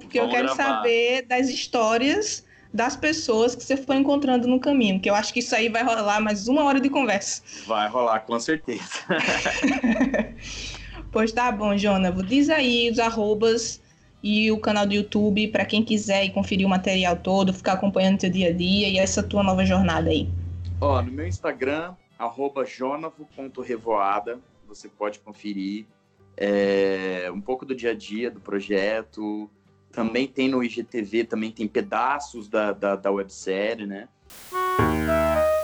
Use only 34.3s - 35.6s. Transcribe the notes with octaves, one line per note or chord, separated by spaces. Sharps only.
F#4
D#2
E5
D#5